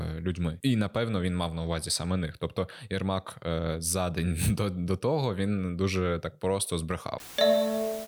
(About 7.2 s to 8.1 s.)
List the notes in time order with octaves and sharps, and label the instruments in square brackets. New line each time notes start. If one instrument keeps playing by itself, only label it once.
[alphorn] A3 [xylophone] D5 E5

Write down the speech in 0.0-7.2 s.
людьми, і напевно він мав на увазі саме них. Тобто Єрмак е, за день до, до того він дуже так просто збрехав.